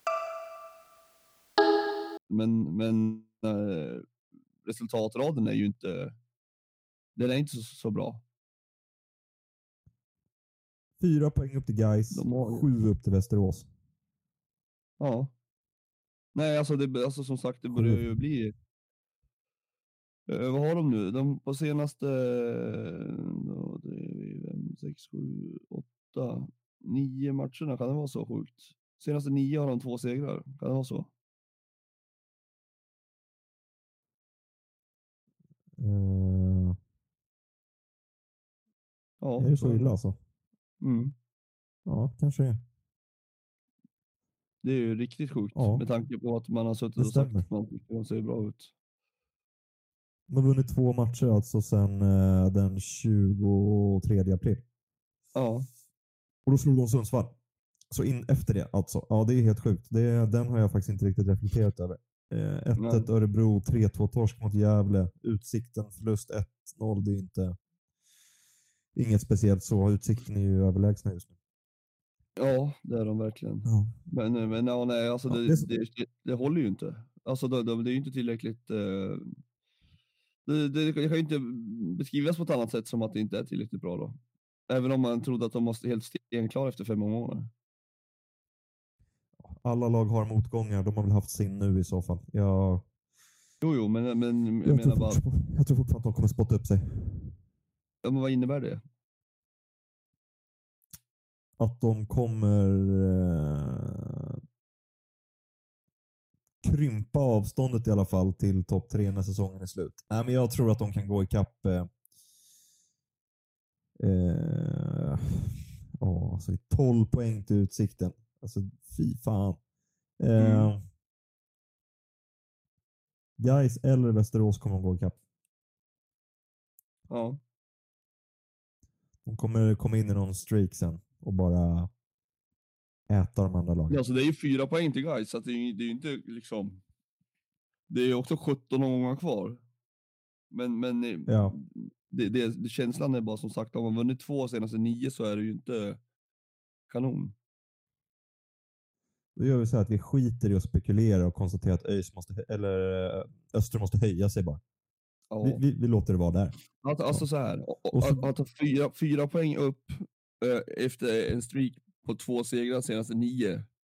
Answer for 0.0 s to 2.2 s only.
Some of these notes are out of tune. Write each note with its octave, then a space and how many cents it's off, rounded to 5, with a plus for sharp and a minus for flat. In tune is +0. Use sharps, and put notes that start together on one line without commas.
E5 +0 D6 +0
E4 +0 G#4 -20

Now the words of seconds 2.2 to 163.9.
Men, men äh, resultatraden är ju inte, den är inte så, så bra. Fyra poäng upp till Gais, sju upp till Västerås. Ja. Nej, alltså, det, alltså som sagt, det börjar ju bli Eh, vad har de nu? De på senaste då, det fem, sex, sju, åtta, nio matcherna. Kan det vara så sjukt? Senaste nio har de två segrar. Kan det vara så? Uh... Ja, är det så illa alltså? Mm. Ja, kanske är. Det är ju riktigt sjukt ja. med tanke på att man har suttit och sagt att man tycker de ser bra ut. De har vunnit två matcher alltså sedan eh, den 23 april. Ja. Och då slog de Sundsvall. Så in efter det alltså. Ja, det är helt sjukt. Det, den har jag faktiskt inte riktigt reflekterat över. 1-1 eh, Örebro, 3-2 torsk mot Gävle. Utsikten förlust 1-0. Det är inte inget speciellt så. Utsikten är ju överlägsna just nu. Ja, det är de verkligen. Ja. Men, men ja, nej, alltså ja, det, det, det, det, håller ju inte. Alltså det, det är ju inte tillräckligt eh, det, det, det kan ju inte beskrivas på ett annat sätt som att det inte är tillräckligt bra då. Även om man trodde att de måste helt stenklara efter fem månader. Alla lag har motgångar. De har väl haft sin nu i så fall. Jag... Jo, jo, men, men jag, jag menar bara... Jag tror fortfarande att de kommer spotta upp sig. Ja, men vad innebär det? Att de kommer eh, krympa avståndet i alla fall till topp tre när säsongen är slut. Nej, men jag tror att de kan gå ikapp eh, eh, oh, alltså 12 poäng till Utsikten. Alltså fy fan. Eh, mm. Guys eller Västerås kommer att gå ikapp. Ja. De kommer komma in i någon streak sen och bara äta de andra lagen. Ja, så det är ju fyra poäng till guys, så det är ju inte liksom... Det är också 17 omgångar kvar. Men, men eh, ja. det, det, det, känslan är bara som sagt, om man vunnit två senaste nio så är det ju inte kanon. Då gör vi så här att vi skiter i att spekulera och konstatera att ÖIS måste, eller eh, Öster måste höja sig bara. Ja. Vi, vi, vi, låter det vara där. Alltså, alltså så här, att ta fyra, fyra poäng upp äh, efter en streak på två segrar senaste nio.